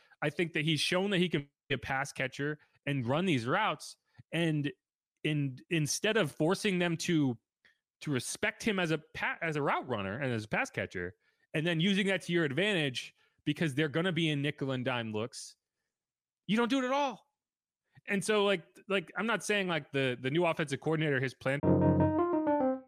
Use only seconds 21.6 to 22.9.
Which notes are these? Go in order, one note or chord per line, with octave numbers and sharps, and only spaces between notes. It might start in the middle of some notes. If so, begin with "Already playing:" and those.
F#2 C#3 F3 D#4
D#4
D#4
F4
D#4
D4
C4